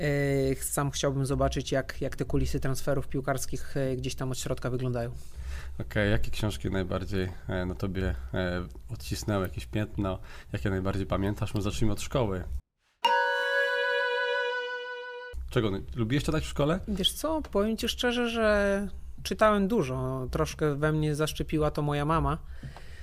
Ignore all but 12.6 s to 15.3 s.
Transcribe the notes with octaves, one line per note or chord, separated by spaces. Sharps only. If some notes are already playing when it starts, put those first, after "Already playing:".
B4 C#5 A#5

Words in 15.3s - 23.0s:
Czego? Lubiłeś czytać w szkole? Wiesz co, powiem ci szczerze, że czytałem dużo. Troszkę we mnie zaszczepiła to moja mama,